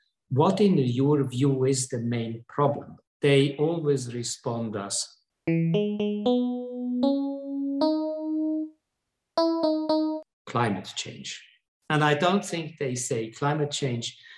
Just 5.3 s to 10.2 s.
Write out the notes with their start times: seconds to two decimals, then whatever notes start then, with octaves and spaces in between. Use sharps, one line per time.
5.47 E3
5.74 G#3
6.00 G#3
6.26 B3
7.03 C#4
7.81 D#4
9.37 E4
9.63 D#4
9.89 D#4